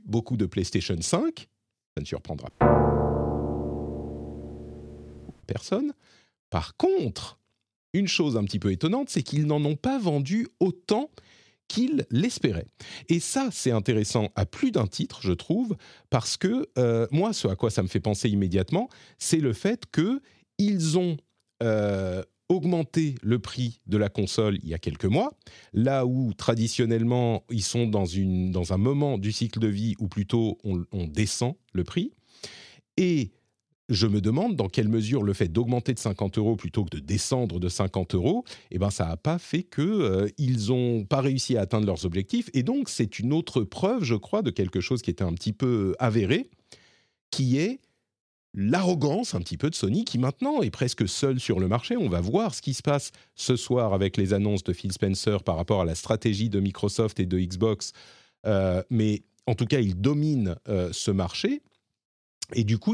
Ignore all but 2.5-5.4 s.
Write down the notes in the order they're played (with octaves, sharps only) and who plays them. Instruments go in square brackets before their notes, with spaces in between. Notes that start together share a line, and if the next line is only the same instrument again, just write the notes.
[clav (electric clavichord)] D2 A#2 D3 B3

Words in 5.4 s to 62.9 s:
personne. Par contre, une chose un petit peu étonnante, c'est qu'ils n'en ont pas vendu autant qu'ils l'espéraient. Et ça, c'est intéressant à plus d'un titre, je trouve, parce que euh, moi, ce à quoi ça me fait penser immédiatement, c'est le fait qu'ils ont euh, augmenter le prix de la console il y a quelques mois, là où traditionnellement ils sont dans, une, dans un moment du cycle de vie où plutôt on, descend le prix. Et je me demande dans quelle mesure le fait d'augmenter de 50 euros plutôt que de descendre de 50 euros, eh ben ça n'a pas fait qu'ils euh, ils n'ont pas réussi à atteindre leurs objectifs. Et donc c'est une autre preuve, je crois, de quelque chose qui était un petit peu avéré, qui est l'arrogance un petit peu de Sony qui maintenant est presque seule sur le marché. On va voir ce qui se passe ce soir avec les annonces de Phil Spencer par rapport à la stratégie de Microsoft et de Xbox. Euh, mais en tout cas, ils dominent euh, ce marché. Et du coup,